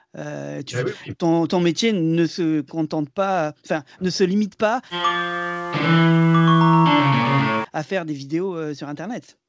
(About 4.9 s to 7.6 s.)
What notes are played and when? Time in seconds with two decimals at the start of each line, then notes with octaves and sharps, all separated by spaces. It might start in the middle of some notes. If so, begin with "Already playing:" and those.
Already playing: F3
5.04 D6
5.74 D3
5.83 E3
6.35 D6
6.48 C#6
6.61 A#5
6.73 A#5
6.87 D3 A5
7.00 C#3
7.13 A#2
7.26 C#3
7.39 A2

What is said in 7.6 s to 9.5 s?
à faire des vidéos sur Internet.